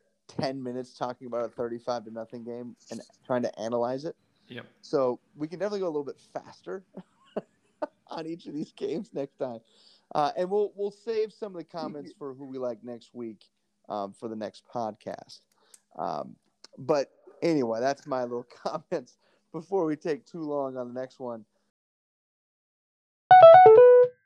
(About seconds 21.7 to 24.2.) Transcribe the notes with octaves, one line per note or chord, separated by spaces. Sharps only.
F#5
E5
F#5
A4
B4